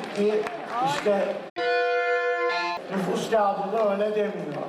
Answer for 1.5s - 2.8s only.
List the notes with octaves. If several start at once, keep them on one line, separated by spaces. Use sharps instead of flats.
F4 B4
F5 A5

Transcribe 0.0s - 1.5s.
ki işte